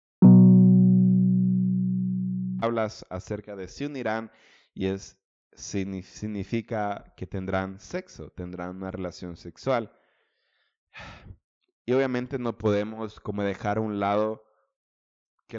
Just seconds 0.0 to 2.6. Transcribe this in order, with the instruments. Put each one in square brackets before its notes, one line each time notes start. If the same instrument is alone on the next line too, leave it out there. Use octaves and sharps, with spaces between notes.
[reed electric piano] B2 F#3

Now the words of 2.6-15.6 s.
habla acerca de se unirán y es significa que tendrán sexo, tendrán una relación sexual. Y obviamente no podemos como dejar a un lado que